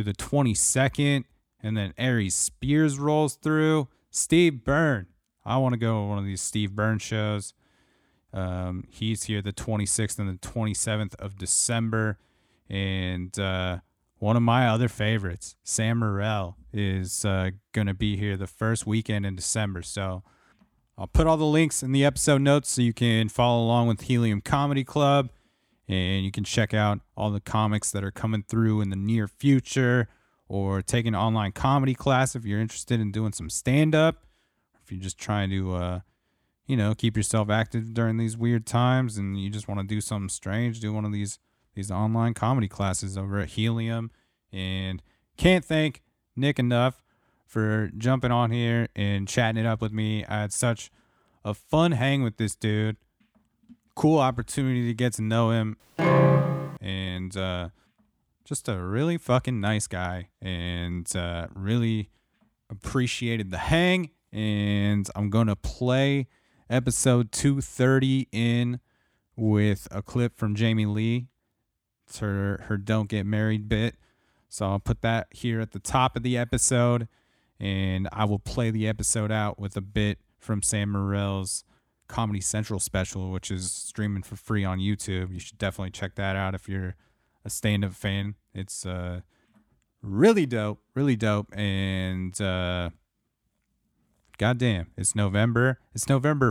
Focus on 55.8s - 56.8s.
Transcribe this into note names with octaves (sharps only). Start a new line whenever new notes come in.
C#3 E3 F3 G3